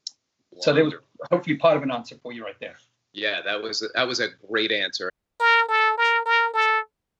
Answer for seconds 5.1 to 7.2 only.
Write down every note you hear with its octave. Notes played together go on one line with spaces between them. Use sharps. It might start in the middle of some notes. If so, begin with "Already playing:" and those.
A#4
A4
A#4
A#4
A4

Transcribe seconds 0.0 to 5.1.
Wonderful. So there was hopefully part of an answer for you right there. Yeah, that was that was a great answer.